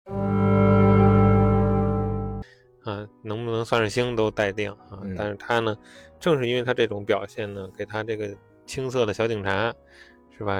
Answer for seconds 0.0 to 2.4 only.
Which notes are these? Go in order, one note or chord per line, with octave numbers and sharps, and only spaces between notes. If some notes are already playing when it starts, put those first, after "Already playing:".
G#1 D3 G3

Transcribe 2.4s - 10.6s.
啊，能不能算是星都待定啊。嗯但是他呢，正是因为他这种表现呢，给他这个青涩的小警察，是吧？